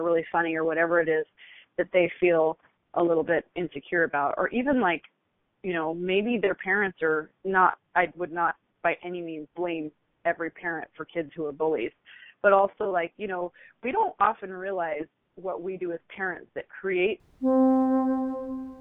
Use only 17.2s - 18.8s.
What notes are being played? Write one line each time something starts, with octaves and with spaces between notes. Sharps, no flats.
C4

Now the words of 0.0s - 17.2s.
really funny or whatever it is that they feel a little bit insecure about. Or even like, you know, maybe their parents are not I would not by any means blame every parent for kids who are bullies. But also like, you know, we don't often realize what we do as parents that create